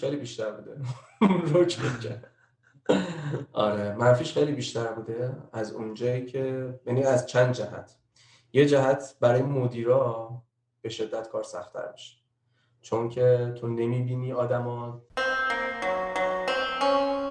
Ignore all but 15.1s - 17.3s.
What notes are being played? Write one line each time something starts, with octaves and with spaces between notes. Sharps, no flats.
C4
A#3
F#3
F#3
C4
C#4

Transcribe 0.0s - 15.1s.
خیلی بیشتر بوده. روک آره منفیش خیلی بیشتر بوده از اونجایی که یعنی از چند جهت. یه جهت برای مدیرا به شدت کار سختتر میشه. چون که تو نمی‌بینی آدما